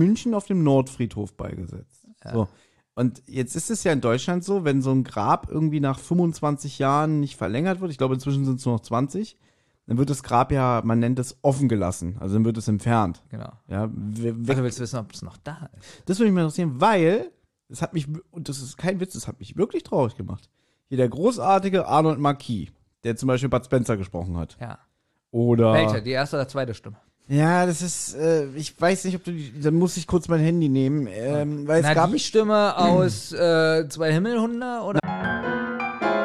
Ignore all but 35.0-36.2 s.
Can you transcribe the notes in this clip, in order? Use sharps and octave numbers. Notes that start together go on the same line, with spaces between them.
F#2 G#5
D2 A#2 G6
A#3 B3 F4 B4
G5 D6 D7
G#3 E4 F4 C5 C#5 G#5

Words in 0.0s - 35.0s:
München auf dem Nordfriedhof beigesetzt. So. Und jetzt ist es ja in Deutschland so, wenn so ein Grab irgendwie nach 25 Jahren nicht verlängert wird, ich glaube inzwischen sind es nur noch 20, dann wird das Grab ja, man nennt es offen gelassen, also dann wird es entfernt. Genau. Ja, Also willst du wissen, ob es noch da ist? das würde mich mal interessieren, weil das hat mich, und das ist kein Witz, das hat mich wirklich traurig gemacht. Hier der großartige Arnold Marquis, der zum Beispiel Bud Spencer gesprochen hat. Ja. Oder. Welcher? Die erste oder zweite Stimme? Ja, das ist, äh, ich weiß nicht, ob du, die- dann muss ich kurz mein Handy nehmen, ähm, weil es Na, gab, die Stimme aus äh, Zwei Himmelhunde oder?